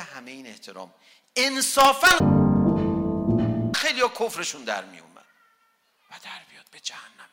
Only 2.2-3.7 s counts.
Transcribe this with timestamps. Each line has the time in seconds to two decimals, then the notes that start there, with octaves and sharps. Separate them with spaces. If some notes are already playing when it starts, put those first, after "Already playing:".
Already playing: G1 F2 D3 G3 A#3
2.64 F2 E3 A3 E4
3.26 A#1 A2 F3